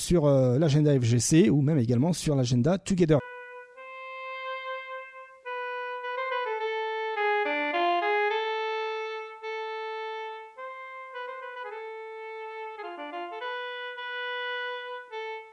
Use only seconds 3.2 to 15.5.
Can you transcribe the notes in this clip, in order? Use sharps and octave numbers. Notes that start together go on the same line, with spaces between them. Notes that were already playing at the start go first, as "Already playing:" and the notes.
Already playing: B4
C5
B4
B4
C5
B4
A4
A4
G#4
D4
F4
G#4
A4
A4
C5
B4
C5
B4
B4
G#4
A4
G#4
F4
D4
F4
A4
B4
B4
A4